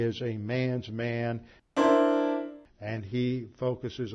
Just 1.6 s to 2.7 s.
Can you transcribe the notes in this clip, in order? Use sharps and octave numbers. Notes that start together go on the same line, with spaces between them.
D4 E4 A#4 C5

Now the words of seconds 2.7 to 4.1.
and he focuses